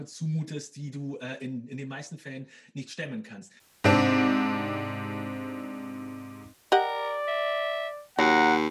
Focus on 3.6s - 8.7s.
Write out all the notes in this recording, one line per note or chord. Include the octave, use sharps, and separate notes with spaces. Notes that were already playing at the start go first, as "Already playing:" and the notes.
G#2 C3 C4 D4
G4 A#4 D5 D#5 F#5
E5
D#2 F#3 F#5 A#5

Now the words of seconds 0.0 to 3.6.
zumutest, die du äh, in, in den meisten Fällen nicht stemmen kannst.